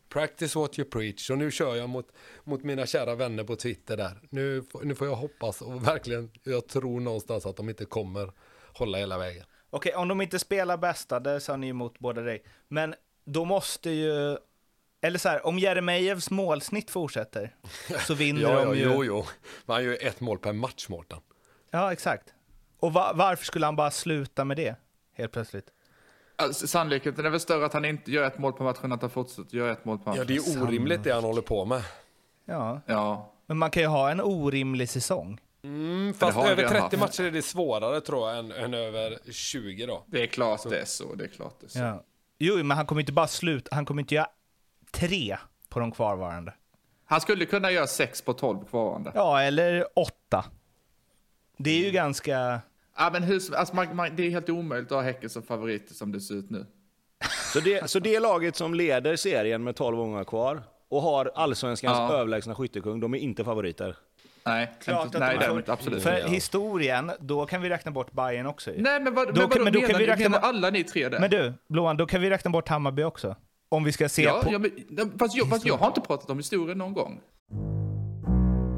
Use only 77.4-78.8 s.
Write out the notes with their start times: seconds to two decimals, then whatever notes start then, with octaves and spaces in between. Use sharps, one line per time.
77.51 G#1
78.24 B1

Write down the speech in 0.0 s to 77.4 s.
Practice what you preach. Och nu kör jag mot, mot mina kära vänner på Twitter där. Nu, nu får jag hoppas och verkligen, jag tror någonstans att de inte kommer hålla hela vägen. Okej, om de inte spelar bästa, det sa ni emot båda dig. Men då måste ju... Eller så här, om Jeremejeffs målsnitt fortsätter så vinner Ja, ja, de ju... jo, jo. Men han gör ju ett mål per match, Mårten. Ja, exakt. Och va- varför skulle han bara sluta med det helt plötsligt? Alltså, sannolikheten är väl större att han inte gör ett mål på matchen än att han fortsätter göra ett mål på matchen. Ja, det är ju orimligt det han håller på med. Ja, Ja, men man kan ju ha en orimlig säsong. Mm, fast över redan 30 haft. matcher är det svårare tror jag än, än över 20 då. det är klart det är så. Det är klart det är så. Ja. Jo, men han kommer inte bara sluta, han kommer inte göra tre på de kvarvarande. Han skulle kunna göra 6 på 12 kvarvarande. Ja, eller åtta. Det är ju ganska... Ja, men hur, alltså, man, man, det är helt omöjligt att ha Häcken som favoriter som det ser ut nu. Så det, så det laget som leder serien med 12 gånger kvar och har allsvenskans Ja. överlägsna skyttekung, de är inte favoriter. Nej, Klart inte, att nej de får- absolut För inte. historien, då kan vi räkna bort Bayern också ju. Nej, men, vad, Då men, kan- vadå, men då kan menar, vi räkna bort- alla ni tre det? Men du, Blåan, då kan vi räkna bort Hammarby också. Om vi ska se ja, på... ja, men, fast, jag, fast jag har inte pratat om historien någon gång.